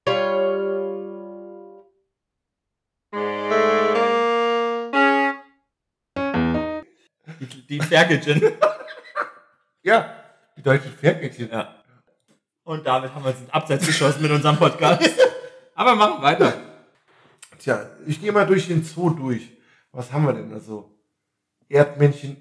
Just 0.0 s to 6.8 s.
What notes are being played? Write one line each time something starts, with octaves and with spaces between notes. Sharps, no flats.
G3 F4 C#5
G#2 G#3 D5
A3
A#3
C#4 G#4
C#4
E2
D#4